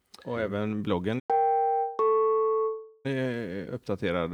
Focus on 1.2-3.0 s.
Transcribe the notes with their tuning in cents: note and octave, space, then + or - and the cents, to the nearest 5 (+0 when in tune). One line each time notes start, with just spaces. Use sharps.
A#4 +0 G5 +0
A4 +0 C#6 +0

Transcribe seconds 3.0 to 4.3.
är uppdaterad